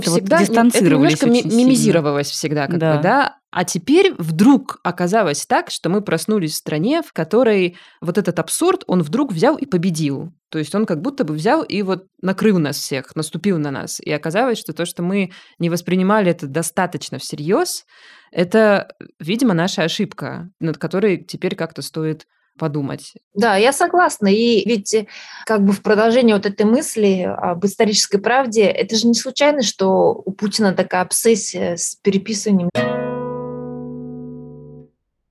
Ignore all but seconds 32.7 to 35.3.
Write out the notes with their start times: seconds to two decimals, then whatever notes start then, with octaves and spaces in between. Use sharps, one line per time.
32.75 D2 B3 D#5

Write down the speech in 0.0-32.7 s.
всегда... Вот это немножко мимизировалось всегда, как да. бы, да? А теперь вдруг оказалось так, что мы проснулись в стране, в которой вот этот абсурд, он вдруг взял и победил. То есть он как будто бы взял и вот накрыл нас всех, наступил на нас. И оказалось, что то, что мы не воспринимали это достаточно всерьез, это, видимо, наша ошибка, над которой теперь как-то стоит подумать. Да, я согласна. И ведь э, как бы в продолжении вот этой мысли об исторической правде, это же не случайно, что у Путина такая обсессия с переписыванием